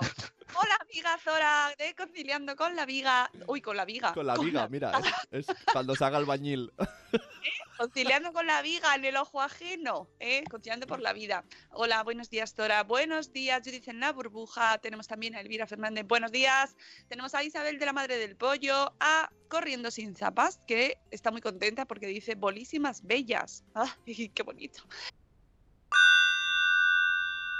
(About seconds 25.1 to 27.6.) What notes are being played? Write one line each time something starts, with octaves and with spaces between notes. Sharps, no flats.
D6 F#6 G6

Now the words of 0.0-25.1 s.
Hola, amiga Zora, de Conciliando con la Viga. Uy, con la Viga. Con la viga, mira, es, es cuando se haga albañil. Conciliando con la viga en el ojo ajeno, ¿eh? conciliando por la vida. Hola, buenos días, Tora. Buenos días, Judith en la burbuja. Tenemos también a Elvira Fernández. Buenos días. Tenemos a Isabel de la Madre del Pollo, a Corriendo sin zapas, que está muy contenta porque dice bolísimas bellas. ¡Ay, qué bonito!